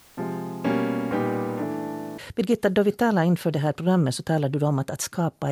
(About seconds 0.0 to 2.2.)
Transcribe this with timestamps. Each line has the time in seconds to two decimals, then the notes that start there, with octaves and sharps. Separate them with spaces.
0.17 C3 F3 G#3
0.64 B2 G3 A#3 C#4
1.11 A#2 G3 B3 D#4 G4
1.57 E3 A3 D4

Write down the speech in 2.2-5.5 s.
Birgitta, då vi talar inför det här programmet så talar du om att, att skapa